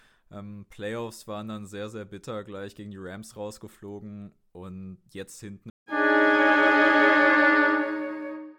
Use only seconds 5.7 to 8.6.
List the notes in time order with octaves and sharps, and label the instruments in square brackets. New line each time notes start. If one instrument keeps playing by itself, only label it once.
[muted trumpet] D4 [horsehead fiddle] D#4 C#5 [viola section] G#4 D#5 G#5